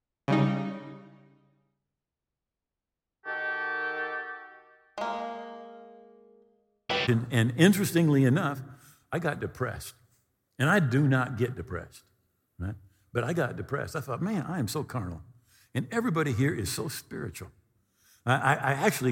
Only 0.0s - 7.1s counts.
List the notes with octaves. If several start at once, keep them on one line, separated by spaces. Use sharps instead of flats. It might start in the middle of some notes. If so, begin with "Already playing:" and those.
C#3 G3 D#4
D#3 F#4 G4 A4
G#3 A#3
G3 E4 G4 B4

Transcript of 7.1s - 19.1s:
and, and interestingly enough, I got depressed. And I do not get depressed, right? But I got depressed. I thought, man, I am so carnal. And everybody here is so spiritual. I, I actually